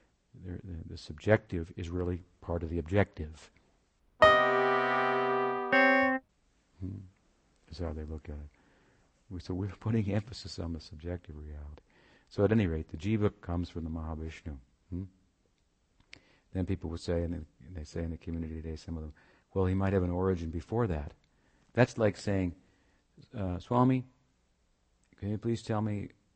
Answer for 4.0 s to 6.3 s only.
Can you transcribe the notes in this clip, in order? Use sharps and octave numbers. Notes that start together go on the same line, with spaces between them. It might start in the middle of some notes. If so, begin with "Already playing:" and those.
C3 B3 G4 D#5
C4 C#5